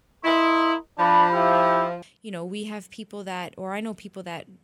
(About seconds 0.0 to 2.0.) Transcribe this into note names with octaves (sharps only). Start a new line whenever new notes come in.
A#3 E4 D#5 C6
F3 D4 B5
E4 G4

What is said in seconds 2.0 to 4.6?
you know, we have people that, or I know people that